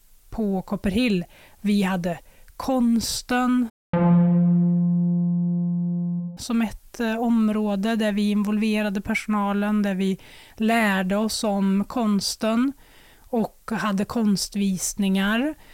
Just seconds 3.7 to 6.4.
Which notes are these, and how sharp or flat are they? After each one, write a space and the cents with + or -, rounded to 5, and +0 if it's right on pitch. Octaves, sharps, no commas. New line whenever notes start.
F3 -5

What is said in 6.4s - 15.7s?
som ett Eh, område där vi involverade personalen, där vi lärde oss om konsten och hade konstvisningar.